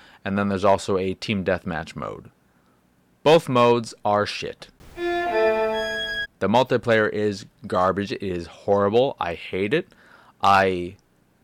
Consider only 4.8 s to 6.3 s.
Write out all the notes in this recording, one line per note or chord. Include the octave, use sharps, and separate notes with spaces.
F4
A3
G#6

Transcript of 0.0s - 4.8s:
And then there's also a Team Deathmatch mode. Both modes are shit.